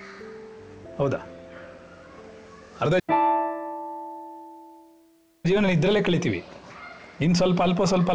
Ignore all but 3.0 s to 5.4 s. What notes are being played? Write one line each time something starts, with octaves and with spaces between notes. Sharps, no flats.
E4 D5 A5